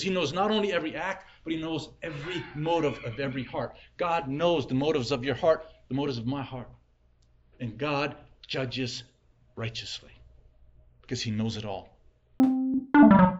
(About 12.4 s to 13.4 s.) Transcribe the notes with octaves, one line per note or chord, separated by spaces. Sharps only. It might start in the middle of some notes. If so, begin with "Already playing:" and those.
Already playing: C4
D4
A3
G3
F#3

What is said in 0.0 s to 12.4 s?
He knows not only every act, but He knows every motive of every heart. God knows the motives of your heart, the motives of my heart. And God judges righteously because He knows it all.